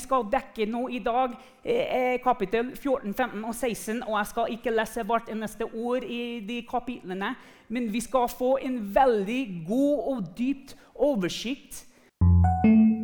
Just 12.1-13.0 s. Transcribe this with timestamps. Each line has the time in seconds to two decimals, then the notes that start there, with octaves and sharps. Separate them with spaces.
12.21 F2
12.44 F#5
12.64 A3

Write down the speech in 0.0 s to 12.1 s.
skal dekke nå i dag, er kapittel 14, 15 og 16. Og jeg skal ikke lese hvert eneste ord i de kapitlene, men vi skal få en veldig god og dypt oversikt